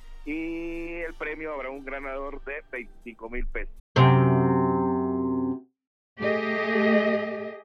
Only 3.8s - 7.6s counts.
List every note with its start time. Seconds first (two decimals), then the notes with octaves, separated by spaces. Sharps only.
3.96 F#2 C3
6.19 A3 G4 G#4 D#5